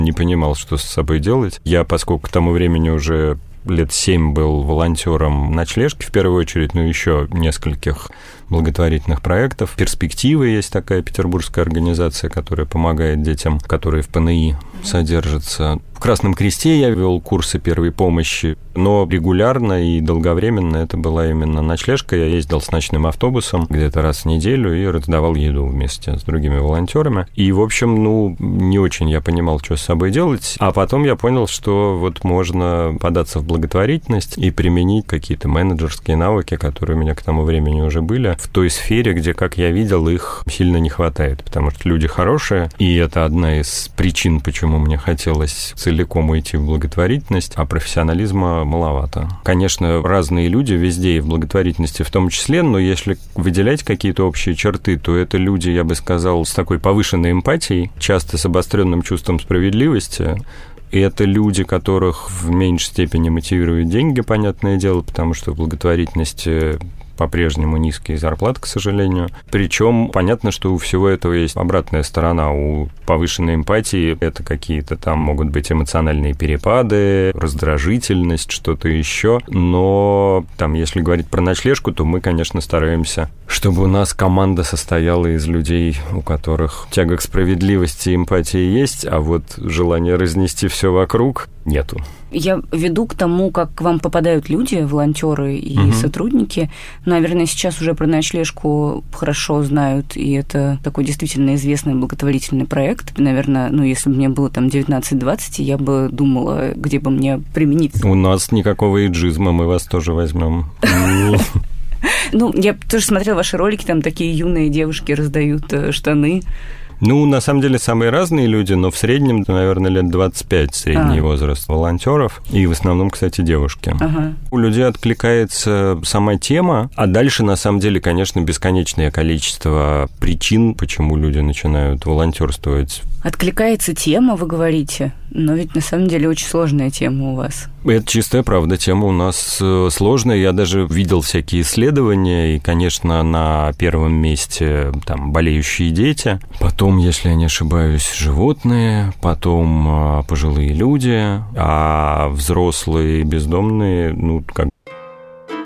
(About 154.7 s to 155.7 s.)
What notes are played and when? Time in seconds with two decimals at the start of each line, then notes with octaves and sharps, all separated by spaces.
154.87 E2 C5
155.48 A3 D#4 E4 A4 B4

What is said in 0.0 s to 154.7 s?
не понимал, что с собой делать. Я, поскольку к тому времени уже лет семь был волонтером ночлежки в первую очередь, но еще нескольких благотворительных проектов. Перспективы есть такая петербургская организация, которая помогает детям, которые в ПНИ содержится. В Красном Кресте я вел курсы первой помощи, но регулярно и долговременно это была именно ночлежка. Я ездил с ночным автобусом где-то раз в неделю и раздавал еду вместе с другими волонтерами. И, в общем, ну, не очень я понимал, что с собой делать. А потом я понял, что вот можно податься в благотворительность и применить какие-то менеджерские навыки, которые у меня к тому времени уже были, в той сфере, где, как я видел, их сильно не хватает, потому что люди хорошие, и это одна из причин, почему мне хотелось целиком уйти в благотворительность, а профессионализма маловато. Конечно, разные люди везде и в благотворительности в том числе, но если выделять какие-то общие черты, то это люди, я бы сказал, с такой повышенной эмпатией, часто с обостренным чувством справедливости, и это люди, которых в меньшей степени мотивируют деньги, понятное дело, потому что в благотворительности по-прежнему низкие зарплаты, к сожалению. Причем понятно, что у всего этого есть обратная сторона. У повышенной эмпатии это какие-то там могут быть эмоциональные перепады, раздражительность, что-то еще. Но там, если говорить про ночлежку, то мы, конечно, стараемся, чтобы у нас команда состояла из людей, у которых тяга к справедливости и эмпатии есть, а вот желание разнести все вокруг нету. Я веду к тому, как к вам попадают люди, волонтеры и угу. сотрудники. Наверное, сейчас уже про ночлежку хорошо знают, и это такой действительно известный благотворительный проект. Наверное, ну, если бы мне было там 19-20, я бы думала, где бы мне применить. У нас никакого иджизма, мы вас тоже возьмем. Ну, я тоже смотрела ваши ролики, там такие юные девушки раздают э, штаны. Ну, на самом деле, самые разные люди, но в среднем, наверное, лет 25 средний а. возраст волонтеров. И в основном, кстати, девушки. Ага. У людей откликается сама тема, а дальше, на самом деле, конечно, бесконечное количество причин, почему люди начинают волонтерствовать. Откликается тема, вы говорите, но ведь на самом деле очень сложная тема у вас. Это чистая правда. Тема у нас э, сложная. Я даже видел всякие исследования, и, конечно, на первом месте там болеющие дети. Потом, если я не ошибаюсь, животные, потом а, пожилые люди, а взрослые бездомные, ну, как